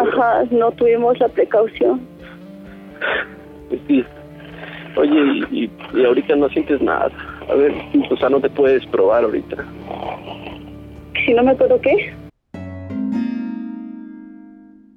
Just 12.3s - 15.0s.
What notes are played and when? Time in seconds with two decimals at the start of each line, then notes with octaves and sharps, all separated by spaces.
12.54 F#2 C#4 E5
12.90 G#3 C4 A#4 C5
13.12 A#3 D#4 F4